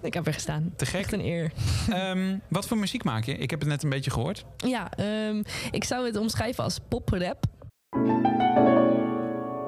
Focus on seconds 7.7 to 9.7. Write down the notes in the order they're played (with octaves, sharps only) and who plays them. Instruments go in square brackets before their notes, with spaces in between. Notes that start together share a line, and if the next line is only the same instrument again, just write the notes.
[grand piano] B2 A3 C#4 E4 B5
A5
G5
F#5
B2 A3 C#4 E4 D5
C#5
D5